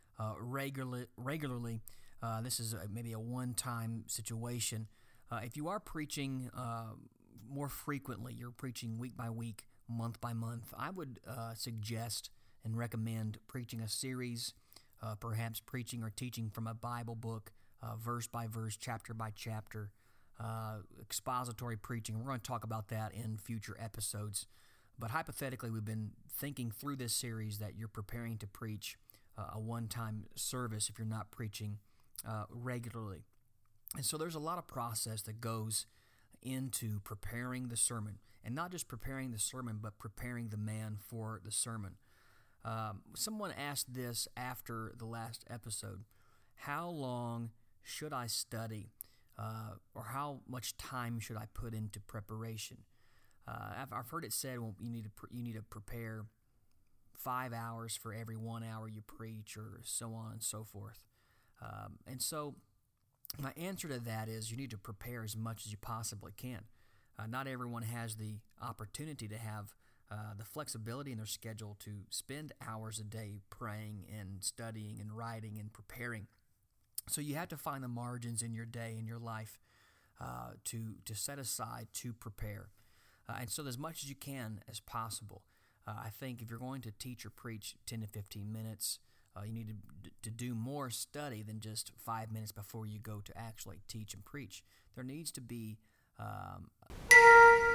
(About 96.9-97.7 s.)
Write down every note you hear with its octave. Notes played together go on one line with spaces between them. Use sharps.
A#4 B6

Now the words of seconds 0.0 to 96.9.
uh, regularly. regularly. Uh, this is a, maybe a one time situation. Uh, if you are preaching uh, more frequently, you're preaching week by week, month by month, I would uh, suggest and recommend preaching a series, uh, perhaps preaching or teaching from a Bible book uh, verse by verse, chapter by chapter, uh, expository preaching. We're going to talk about that in future episodes. But hypothetically, we've been thinking through this series that you're preparing to preach uh, a one time service if you're not preaching uh, regularly. And so there's a lot of process that goes into preparing the sermon, and not just preparing the sermon, but preparing the man for the sermon. Um, someone asked this after the last episode How long should I study? Uh, or how much time should I put into preparation? Uh, I've, I've, heard it said well, you need to pre- you need to prepare five hours for every one hour you preach, or so on and so forth. Um, and so, my answer to that is you need to prepare as much as you possibly can. Uh, not everyone has the opportunity to have uh, the flexibility in their schedule to spend hours a day praying and studying and writing and preparing. So you have to find the margins in your day in your life uh, to to set aside to prepare, uh, and so as much as you can as possible. Uh, I think if you're going to teach or preach 10 to 15 minutes, uh, you need to, to do more study than just five minutes before you go to actually teach and preach. There needs to be um,